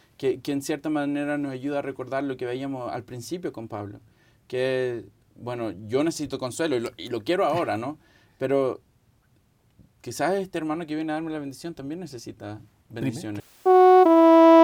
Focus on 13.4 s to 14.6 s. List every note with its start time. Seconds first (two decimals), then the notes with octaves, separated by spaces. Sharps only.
13.66 F#4
14.05 E4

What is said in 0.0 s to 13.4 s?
que, que en cierta manera nos ayuda a recordar lo que veíamos al principio con Pablo, que, bueno, yo necesito consuelo y lo, y lo quiero ahora, ¿no? Pero quizás este hermano que viene a darme la bendición también necesita bendiciones.